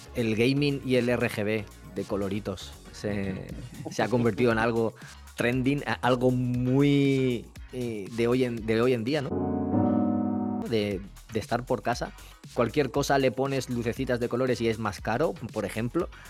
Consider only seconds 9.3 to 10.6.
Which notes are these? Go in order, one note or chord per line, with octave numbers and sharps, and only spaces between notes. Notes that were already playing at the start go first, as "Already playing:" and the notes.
Already playing: F#2 D3 G#3 B3 F#4 F#5
G#2 F#3 B3 D4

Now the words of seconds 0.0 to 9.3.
El gaming y el RGB de coloritos se, se ha convertido en algo trending, algo muy eh, de, hoy en, de hoy en día, ¿no?